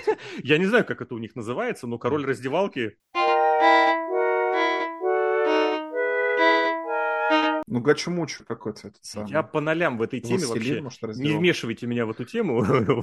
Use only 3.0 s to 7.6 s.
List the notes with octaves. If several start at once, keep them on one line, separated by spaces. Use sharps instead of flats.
F4 A#4 D#5 G5
E4
F#4 A#4 D#5 F#5
E4
F#4 A4 D5 F#5
D#4
G#4 B4 E5
E4
A#4 D#5 G#5
D#4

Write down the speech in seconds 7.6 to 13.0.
Ну, гачмучу какой-то этот самый. Я по нолям в этой теме вообще. Не вмешивайте меня в эту тему,